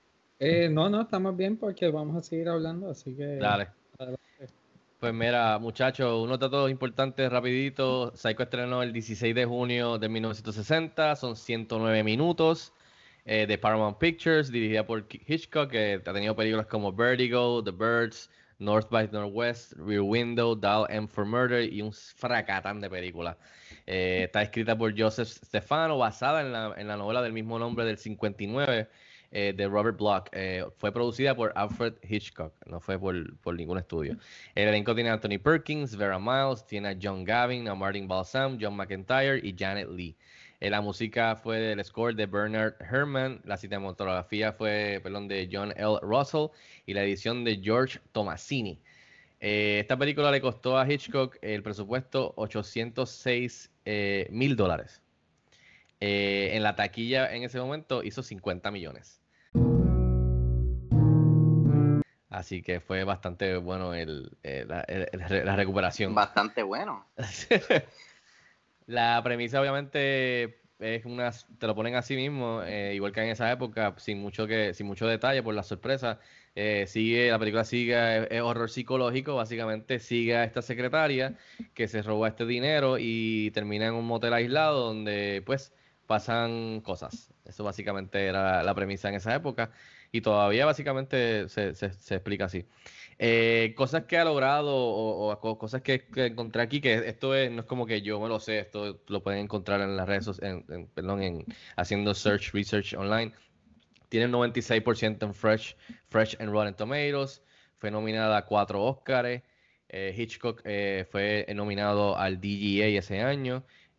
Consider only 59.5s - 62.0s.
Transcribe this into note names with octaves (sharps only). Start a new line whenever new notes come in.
B2 E3 A#3
B1 F#3
A#2 D#3 E3
A#2 D3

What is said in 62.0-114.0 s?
Así que fue bastante bueno el, eh, la, recuperación. Bastante bueno. la premisa obviamente es una, te lo ponen así mismo, eh, igual que en esa época, sin mucho que, sin mucho detalle por la sorpresa. Eh, sigue, la película sigue, es, horror psicológico, básicamente sigue a esta secretaria que se roba este dinero y termina en un motel aislado donde pues pasan cosas. Eso básicamente era la premisa en esa época y todavía básicamente se, se, explica así. Eh, cosas que ha logrado o, cosas que, encontré aquí, que esto es, no es como que yo me lo sé, esto lo pueden encontrar en las redes sociales, perdón, en, haciendo search, research online. Tiene 96% en Fresh, Fresh and Rotten Tomatoes, fue nominada a cuatro Oscars. Eh, Hitchcock eh, fue nominado al DGA ese año,